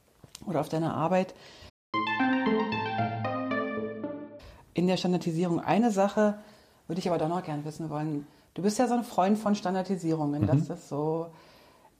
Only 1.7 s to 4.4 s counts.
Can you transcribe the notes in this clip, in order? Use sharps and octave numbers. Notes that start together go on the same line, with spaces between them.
A2 C6
A5
C4 G5
A#5
A3 C6
A#5
A2 A5
G5
A2 F5
C4 D#5
A3 D5
A2
D4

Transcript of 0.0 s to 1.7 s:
oder auf deine Arbeit